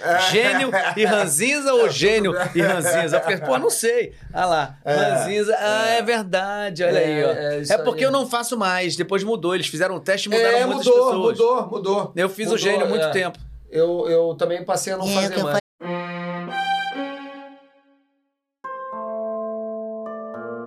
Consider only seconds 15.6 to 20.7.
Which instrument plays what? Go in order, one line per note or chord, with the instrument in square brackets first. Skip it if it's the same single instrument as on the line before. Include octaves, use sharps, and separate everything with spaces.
[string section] F3
G5
C#4
[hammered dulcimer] C5
A3
D5
A#2